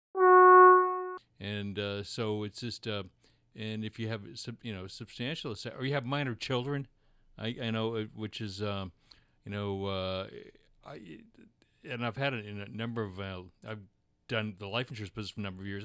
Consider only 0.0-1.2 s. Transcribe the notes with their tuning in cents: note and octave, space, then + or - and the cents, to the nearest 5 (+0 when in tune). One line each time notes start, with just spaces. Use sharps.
F#4 -15